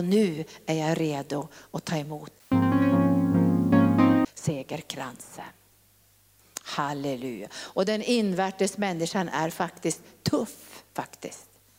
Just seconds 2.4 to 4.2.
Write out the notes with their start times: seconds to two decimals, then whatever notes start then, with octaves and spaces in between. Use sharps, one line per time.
2.52 G#2 F3 A#3 C4
2.62 C4
2.72 C#4
2.82 C#4
2.92 G#2 F3 A#3
3.32 G#2 F3 A#3
3.72 G#2 F3 A#3 C#4
3.85 C#4
3.98 C4 D#4